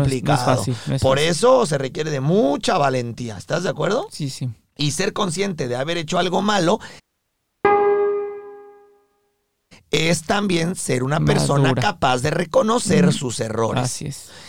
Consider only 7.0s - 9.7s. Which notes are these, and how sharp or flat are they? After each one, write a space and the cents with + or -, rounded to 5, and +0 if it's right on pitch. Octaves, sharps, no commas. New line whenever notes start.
G#4 -30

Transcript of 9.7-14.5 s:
es también ser una Madura. persona capaz de reconocer sus errores. Así es.